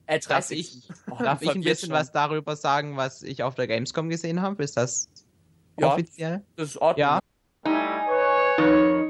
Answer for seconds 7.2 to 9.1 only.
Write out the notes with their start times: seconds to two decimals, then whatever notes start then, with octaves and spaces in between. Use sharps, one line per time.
7.65 G3 A3 D#4 E4 G#5
8.07 B4 C#5
8.58 F2 D#3 D#4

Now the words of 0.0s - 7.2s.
Äh, Darf 30. ich, Oh, darf ich ein bisschen was darüber sagen, was ich auf der Gamescom gesehen habe? Ist das Ja. offiziell? Das ist Ordnung. Ja.